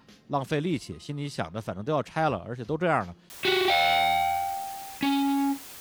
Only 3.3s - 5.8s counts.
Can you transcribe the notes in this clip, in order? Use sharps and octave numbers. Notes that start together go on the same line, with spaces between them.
F#4 G4
F5 G5
C#4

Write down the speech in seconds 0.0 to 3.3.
浪费力气，心里想着反正都要拆了，而且都这样了，